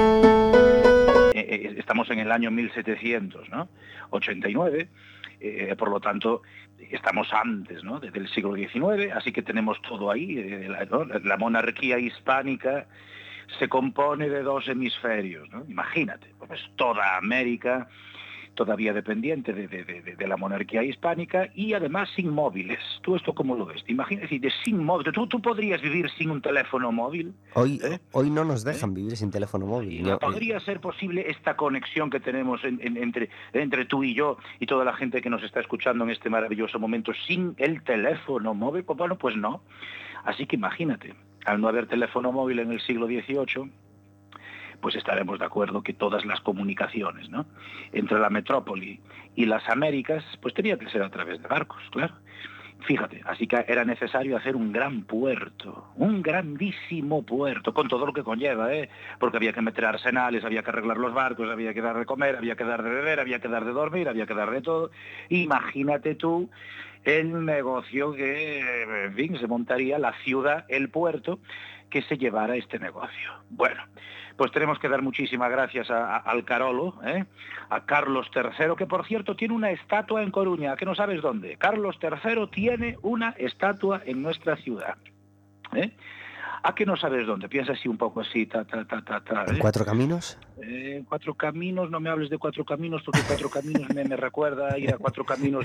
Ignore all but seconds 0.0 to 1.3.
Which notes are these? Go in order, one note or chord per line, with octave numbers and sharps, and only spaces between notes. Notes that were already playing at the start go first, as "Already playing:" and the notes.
Already playing: A3 A4
A3 A4
B3 B4
B3 B4
C#5
B3 B4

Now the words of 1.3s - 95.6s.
eh, estamos en el año 1700, ¿no? 89, eh, por lo tanto estamos antes ¿no? desde el siglo XIX, así que tenemos todo ahí, eh, la, la, monarquía hispánica se compone de dos hemisferios, ¿no? imagínate, pues toda América, todavía dependiente de, de, de, de, la monarquía hispánica y además sin móviles. ¿Tú esto cómo lo ves? ¿Te imaginas? de sin móvil. ¿Tú, ¿Tú podrías vivir sin un teléfono móvil? Hoy, ¿Eh? hoy no nos dejan ¿Eh? vivir sin teléfono móvil. ¿No podría ser posible esta conexión que tenemos en, en, entre, entre tú y yo y toda la gente que nos está escuchando en este maravilloso momento sin el teléfono móvil? Pues bueno, pues no. Así que imagínate, al no haber teléfono móvil en el siglo XVIII, pues estaremos de acuerdo que todas las comunicaciones ¿no? entre la metrópoli y las Américas, pues tenía que ser a través de barcos, claro. Fíjate, así que era necesario hacer un gran puerto, un grandísimo puerto, con todo lo que conlleva, ¿eh? porque había que meter arsenales, había que arreglar los barcos, había que dar de comer, había que dar de beber, había que dar de dormir, había que dar de todo. Imagínate tú el negocio que, en fin, se montaría la ciudad, el puerto, que se llevara este negocio. Bueno, pues tenemos que dar muchísimas gracias a, a, al Carolo, ¿eh? a Carlos III, que por cierto tiene una estatua en Coruña, que no sabes dónde. Carlos III tiene una estatua en nuestra ciudad. ¿eh? ¿A que no sabes dónde? Piensa así un poco así, ta, ta, ta, ta, ta ¿eh? ¿Cuatro caminos? Eh, cuatro caminos, no me hables de cuatro caminos, porque cuatro caminos me, me recuerda ir a cuatro caminos